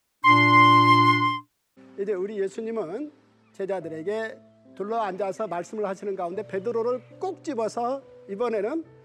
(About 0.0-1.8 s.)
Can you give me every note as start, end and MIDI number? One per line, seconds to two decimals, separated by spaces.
0.25 1.37 46
0.25 1.37 62
0.25 1.37 84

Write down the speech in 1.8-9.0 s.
이제 우리 예수님은 제자들에게 둘러 앉아서 말씀을 하시는 가운데 베드로를 꼭 집어서 이번에는